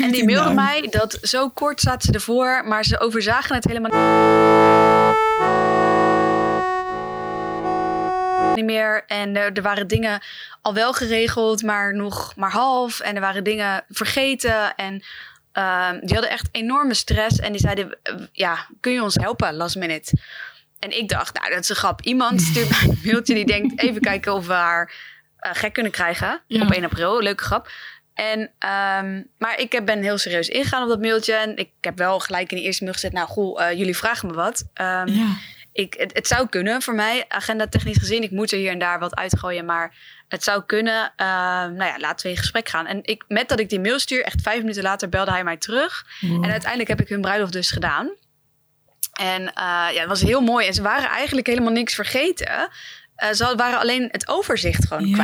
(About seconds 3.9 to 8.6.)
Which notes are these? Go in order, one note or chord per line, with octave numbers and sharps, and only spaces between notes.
A2 E3 A4
A2 E3 F#4
A2 E3
F#4
A2 E3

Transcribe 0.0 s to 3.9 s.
En die mailde mij dat zo kort zaten ze ervoor, maar ze overzagen het helemaal